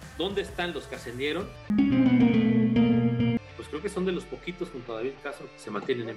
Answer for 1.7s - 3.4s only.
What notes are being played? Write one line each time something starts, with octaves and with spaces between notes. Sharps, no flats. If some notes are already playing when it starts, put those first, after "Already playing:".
Already playing: G#3
C#4
B2 C4
B3
A#3
B2 A3
B2 A#3
A#2 A#3